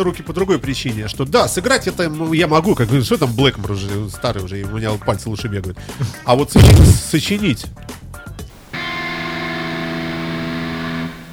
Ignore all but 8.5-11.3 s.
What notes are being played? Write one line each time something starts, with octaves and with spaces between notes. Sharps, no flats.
E2 F4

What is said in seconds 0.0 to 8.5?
руки по другой причине, что да, сыграть это ну, я могу, как что там Блэкмор уже старый уже, и у меня пальцы лучше бегают. А вот сочинить, сочинить